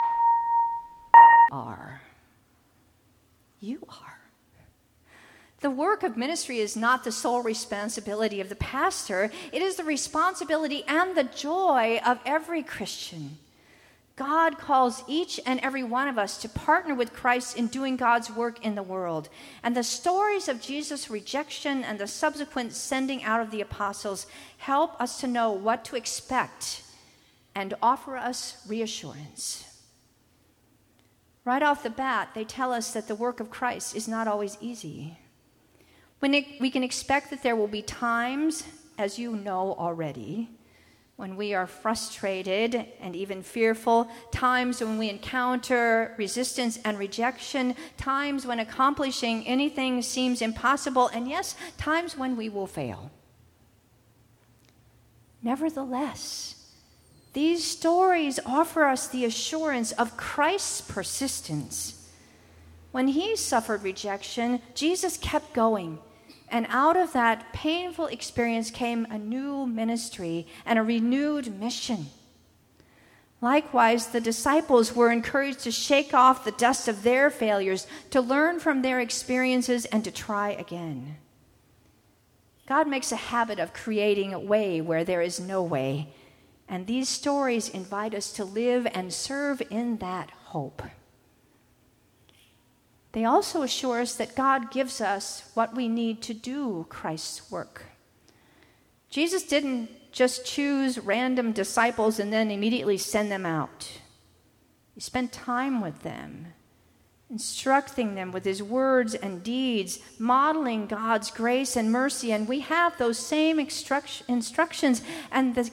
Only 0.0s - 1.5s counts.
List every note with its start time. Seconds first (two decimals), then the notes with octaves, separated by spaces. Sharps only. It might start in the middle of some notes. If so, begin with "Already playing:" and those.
Already playing: A#5
1.14 A#5